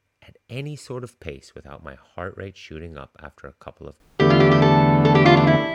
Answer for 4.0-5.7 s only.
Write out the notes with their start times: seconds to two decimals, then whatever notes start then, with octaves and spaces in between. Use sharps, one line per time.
4.19 E2 D3 A3 G4
4.30 F4
4.40 G4
4.51 G4
4.62 A4
5.05 A4
5.15 G4
5.26 F4
5.37 D4
5.47 E4